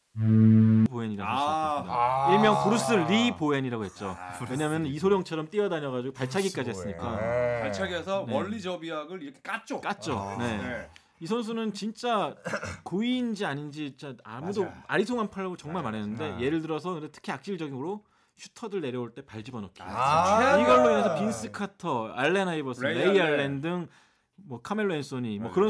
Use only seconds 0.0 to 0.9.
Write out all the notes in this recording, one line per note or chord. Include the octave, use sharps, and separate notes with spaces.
A2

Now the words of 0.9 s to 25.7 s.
보엔이라는 아. 아. 일명 브루스 리 보엔이라고 했죠. 왜냐하면 이소룡처럼 뛰어다녀가지고 발차기까지 했으니까 보엔. 발차기에서 네. 월리 저비악을 이렇게 깠죠. 깠죠. 아. 네. 네. 이 선수는 진짜 고의인지 아닌지 진짜 아무도 맞아. 아리송한 팔라고 정말 네. 말했는데 아. 예를 들어서 근데 특히 악질적으로 슈터들 내려올 때발 집어넣기. 아. 이걸로 인해서 빈스 카터, 알렌 아이버슨, 레이. 알렌 등뭐 카멜로 앤소니 뭐 네. 그런